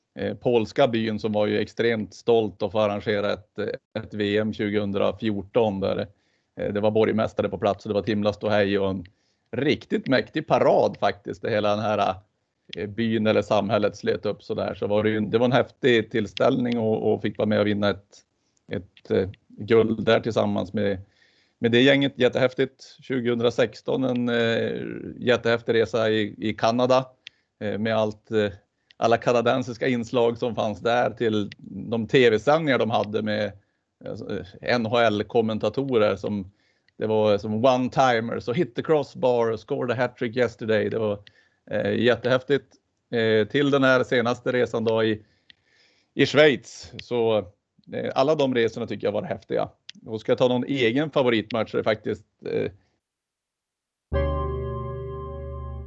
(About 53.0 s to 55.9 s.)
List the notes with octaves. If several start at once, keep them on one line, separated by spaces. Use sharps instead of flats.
D2 B2 G4 C#5 C6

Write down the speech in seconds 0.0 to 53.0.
Eh, polska byn som var ju extremt stolt att få arrangera ett, eh, ett VM 2014 där eh, det var borgmästare på plats och det var ett himla ståhej och en riktigt mäktig parad faktiskt. Det hela den här byn eller samhället slet upp så där så var det ju, det var en häftig tillställning och, och fick vara med och vinna ett, ett guld där tillsammans med med det gänget jättehäftigt. 2016 en eh, jättehäftig resa i, i Kanada eh, med allt eh, alla kanadensiska inslag som fanns där till de tv-sändningar de hade med eh, NHL-kommentatorer som det var som one-timers och hit the crossbar och scored a hattrick yesterday. Det var eh, jättehäftigt. Eh, till den här senaste resan då i, i Schweiz så eh, alla de resorna tycker jag var häftiga. Och ska jag ta någon egen favoritmatch så är det faktiskt eh,